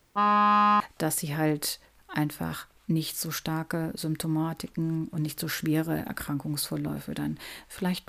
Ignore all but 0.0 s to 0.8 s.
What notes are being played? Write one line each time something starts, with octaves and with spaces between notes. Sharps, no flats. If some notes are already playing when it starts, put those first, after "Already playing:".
G#3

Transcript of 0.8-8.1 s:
dass sie halt einfach nicht so starke Symptomatiken und nicht so schwere Erkrankungsverläufe dann vielleicht